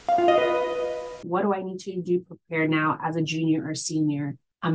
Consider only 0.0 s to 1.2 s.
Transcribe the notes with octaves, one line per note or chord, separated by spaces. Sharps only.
F5
F4
D#5
B4